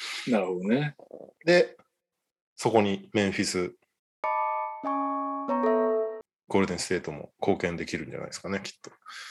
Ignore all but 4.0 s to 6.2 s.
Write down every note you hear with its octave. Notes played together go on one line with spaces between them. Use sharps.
D#5 A5 B5 D6 C#7
C#4 D#5 G#5 C#6
B3 C#5 A#5 C#6
A4 E5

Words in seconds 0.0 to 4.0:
なるほどね。で、そこにメンフィス、